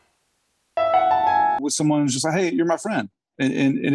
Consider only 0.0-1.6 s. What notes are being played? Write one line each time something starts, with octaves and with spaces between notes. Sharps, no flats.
E5
F#5
A5
G#5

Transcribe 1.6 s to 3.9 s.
with someone who's just like, Hey, you're my friend. And, and, and